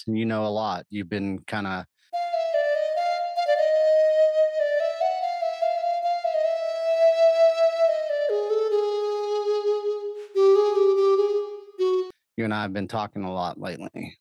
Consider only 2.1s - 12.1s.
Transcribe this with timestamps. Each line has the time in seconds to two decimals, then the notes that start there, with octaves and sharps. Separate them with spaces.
2.13 F5
2.34 E5
2.54 D5
2.75 D#5
2.96 F5
3.36 F5
3.47 D5
3.57 D#5
4.60 D5
4.80 E5
5.01 F#5
5.22 F5
5.42 E5
5.62 F5
5.77 E5
5.83 F5
6.03 F5
6.24 E5
6.34 D#5
6.45 E5
7.89 D#5
8.09 D5
8.29 G#4
8.50 A4
8.71 G#4
10.35 G4
10.56 G#4
10.76 G4
10.96 G4
11.17 G#4
11.79 F#4